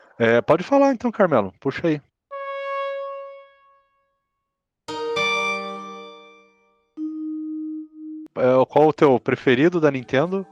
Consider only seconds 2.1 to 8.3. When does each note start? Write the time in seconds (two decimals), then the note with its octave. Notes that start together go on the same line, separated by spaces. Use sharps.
2.33 C#5
4.88 D#4 A#4
5.16 G3 D6
6.97 D#4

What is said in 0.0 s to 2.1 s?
É, pode falar então, Carmelo. Puxa aí.